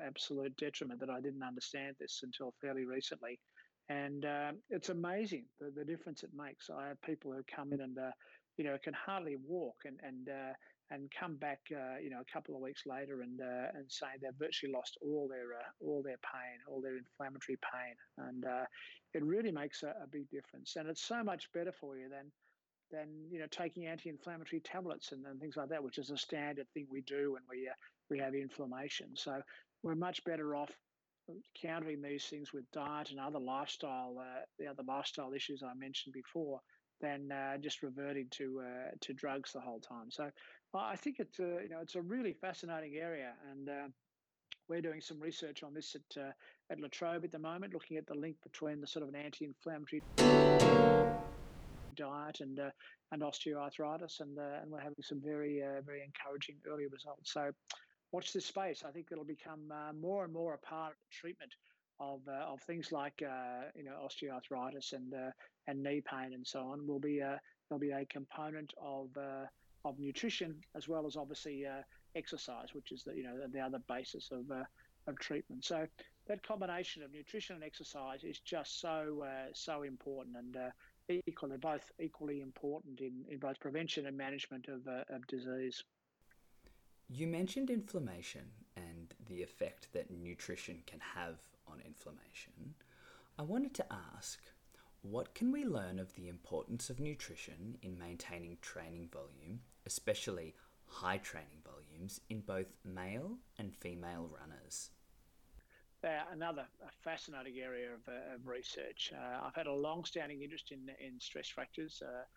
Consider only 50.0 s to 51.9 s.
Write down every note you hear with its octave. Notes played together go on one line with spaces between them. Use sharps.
D3 F#3 B3 E4 G4
D3 F#3 A#3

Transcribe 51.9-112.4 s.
diet and uh, and osteoarthritis, and and we're having some very very encouraging early results. So, watch this space. I think it'll become uh, more and more a part of treatment of uh, of things like you know osteoarthritis and and knee pain and so on. Will be there'll be a component of of nutrition as well as obviously exercise, which is the you know the other basis of of treatment. So that combination of nutrition and exercise is just so uh, so important and uh, equally both equally important in, in both prevention and management of, uh, of disease. You mentioned inflammation and the effect that nutrition can have on inflammation. I wanted to ask, What can we learn of the importance of nutrition in maintaining training volume, especially high training volumes, in both male and female runners? Uh, another fascinating area of, uh, of research. Uh, I've had a long-standing interest in in stress fractures.